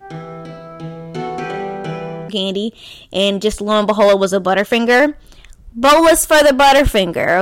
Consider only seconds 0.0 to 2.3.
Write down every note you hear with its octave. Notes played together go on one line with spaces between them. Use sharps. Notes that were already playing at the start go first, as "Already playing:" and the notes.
Already playing: G4
E3
E4
E3
B3 F#4 A4
G4 B4
G3
E3 B4 D5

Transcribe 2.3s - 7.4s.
candy, and just lo and behold, it was a Butterfinger. Bolus for the Butterfinger,